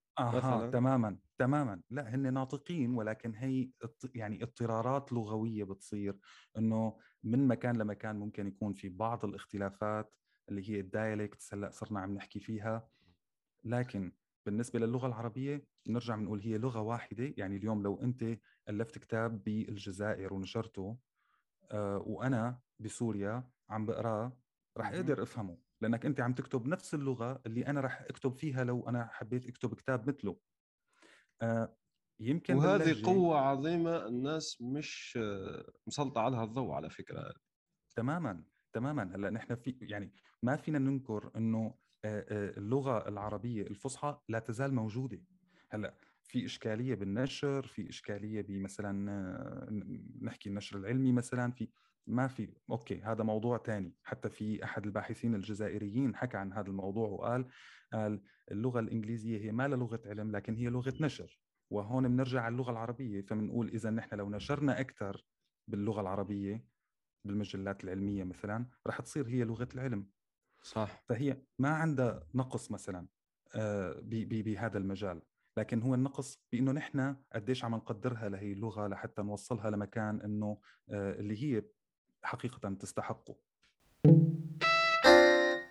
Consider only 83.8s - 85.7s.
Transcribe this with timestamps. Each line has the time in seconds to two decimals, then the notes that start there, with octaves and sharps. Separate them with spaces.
84.05 D3 E3
84.61 E5
85.04 C4 D4 F4 A#6